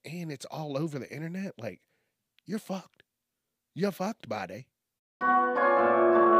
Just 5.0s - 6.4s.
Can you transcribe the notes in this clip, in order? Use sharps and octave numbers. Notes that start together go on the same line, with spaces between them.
B3 F#4
D4 F4 C#5 G#5
A#2 E5
A3 F#4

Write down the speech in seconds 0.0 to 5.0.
And it's all over the internet. Like, you're fucked. You're fucked, buddy.